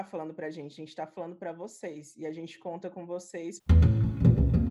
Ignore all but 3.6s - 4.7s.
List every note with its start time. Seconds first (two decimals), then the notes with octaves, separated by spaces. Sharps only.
3.69 E2
3.82 A2
4.03 C#4
4.20 A1 A#2
4.37 C#2
4.54 F2 A#3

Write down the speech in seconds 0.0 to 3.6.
falando para a gente, a gente está falando para vocês, e a gente conta com vocês